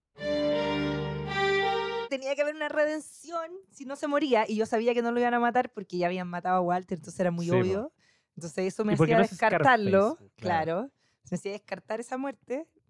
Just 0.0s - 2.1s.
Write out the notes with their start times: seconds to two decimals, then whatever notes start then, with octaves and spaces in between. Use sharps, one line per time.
0.18 D2 D3 G3 D5
0.55 A#4
1.27 G4
1.64 A#4